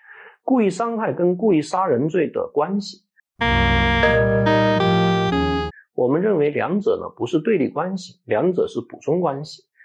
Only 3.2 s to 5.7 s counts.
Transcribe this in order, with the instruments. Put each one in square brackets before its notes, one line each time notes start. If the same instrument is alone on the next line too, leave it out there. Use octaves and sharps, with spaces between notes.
[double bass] C2 F#2 [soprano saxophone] A#3
[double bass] A#2 G3 [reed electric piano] A#4 D#5 G#6
[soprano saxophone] D#4
[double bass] A2 F3 [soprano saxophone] G4
[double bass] D#2 [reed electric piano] C#4 [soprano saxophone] G#4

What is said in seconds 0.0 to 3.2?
故意伤害跟故意杀人罪的关系，